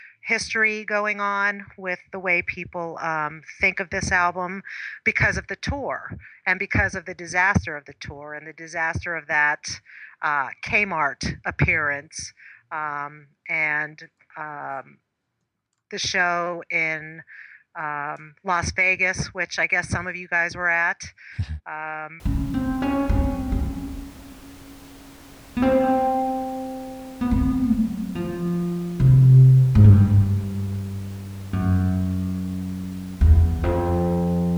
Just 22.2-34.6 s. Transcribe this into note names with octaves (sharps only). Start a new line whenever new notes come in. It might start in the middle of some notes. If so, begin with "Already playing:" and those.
C#4
C4
C#4
C4
C#4
B3
C4
B3
C4
F#3
F3
C3
G#2
G2
F#2
E2
F2